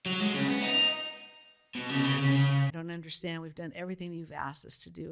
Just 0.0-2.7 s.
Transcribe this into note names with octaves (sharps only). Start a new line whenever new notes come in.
F#3
G#3
C#3
B3
D#4
B2
C#3
B2
C#3
C#3
C#3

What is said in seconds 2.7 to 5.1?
don't understand. We've done everything you've asked us to do,